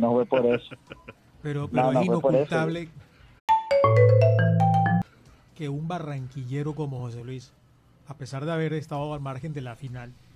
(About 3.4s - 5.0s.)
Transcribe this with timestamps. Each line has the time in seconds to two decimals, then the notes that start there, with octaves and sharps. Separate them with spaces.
3.49 A5
3.71 C#5
3.84 A2
3.97 B4
4.09 C5
4.22 E5
4.39 E3
4.60 G5
4.74 G5
4.86 F3